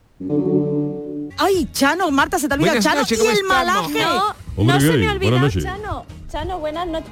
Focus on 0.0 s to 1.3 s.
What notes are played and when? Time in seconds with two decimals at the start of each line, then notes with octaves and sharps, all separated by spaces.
0.20 F#2
0.29 D3
0.38 F#3
0.47 D3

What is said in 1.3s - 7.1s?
Ay, Chano, Marta, se te olvida Buenas Chano noches, y ¿cómo el estamos? malaje. No, Hombre, no se me olvida, Buenas noches. Chano. Chano, buenas noches.